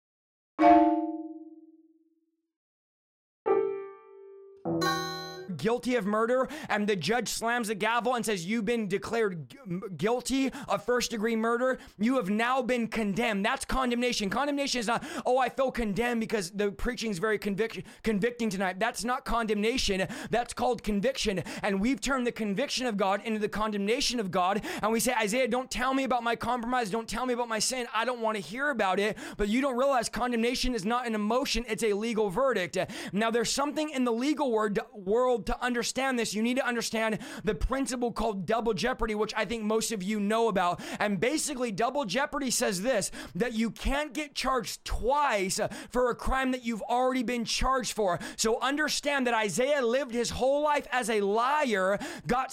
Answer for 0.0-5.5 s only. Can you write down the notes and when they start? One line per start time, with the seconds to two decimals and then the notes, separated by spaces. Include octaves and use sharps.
0.59 D#4 E4 D5 F5 A5
3.46 G4 A4
4.65 E2
4.82 F#4 G5